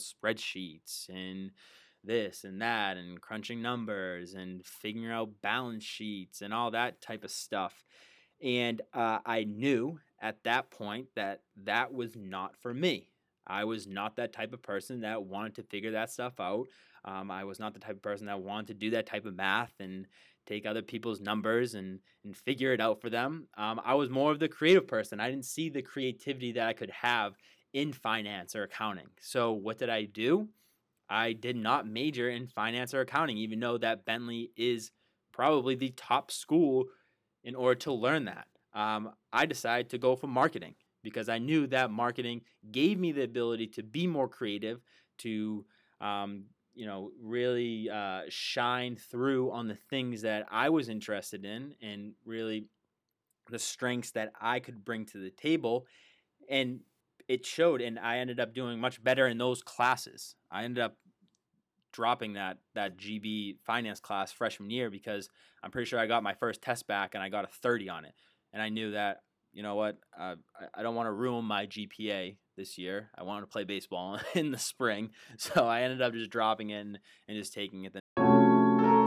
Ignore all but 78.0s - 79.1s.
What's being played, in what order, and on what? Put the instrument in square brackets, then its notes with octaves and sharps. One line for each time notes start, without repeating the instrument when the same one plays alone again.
[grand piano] C3 F3 A3 C#4 F#4 [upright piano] C#5
[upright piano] A4
A#4